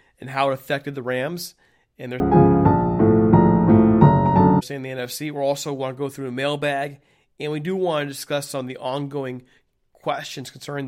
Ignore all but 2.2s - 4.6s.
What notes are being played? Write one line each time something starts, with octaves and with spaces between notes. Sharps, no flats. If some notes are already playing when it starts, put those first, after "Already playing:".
Already playing: C#2 C#3 F3 G#3 F#5
C#3 F3 G#3 G#5
A#1 A5
A2 F3 A3
A#1 A#5
A2 F3 A3
F#1 A#5
A#5
F#2 D3 A5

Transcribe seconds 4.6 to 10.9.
saying the NFC. We also want to go through a mailbag and we do want to discuss some of the ongoing questions concerning